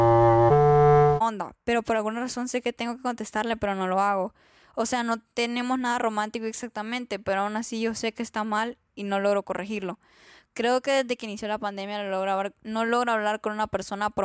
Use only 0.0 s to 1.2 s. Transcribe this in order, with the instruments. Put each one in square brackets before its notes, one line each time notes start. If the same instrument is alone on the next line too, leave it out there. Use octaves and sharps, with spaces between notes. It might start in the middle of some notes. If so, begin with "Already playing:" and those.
Already playing: [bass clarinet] A#2
D3